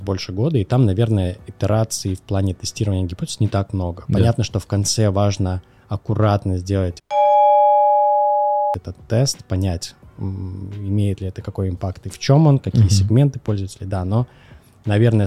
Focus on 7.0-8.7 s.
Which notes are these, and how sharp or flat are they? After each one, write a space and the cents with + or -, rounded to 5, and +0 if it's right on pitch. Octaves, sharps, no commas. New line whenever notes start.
D5 +5 G#5 +0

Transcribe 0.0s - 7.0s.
больше года, и там, наверное, итераций в плане тестирования гипотез не так много. Да. Понятно, что в конце важно аккуратно сделать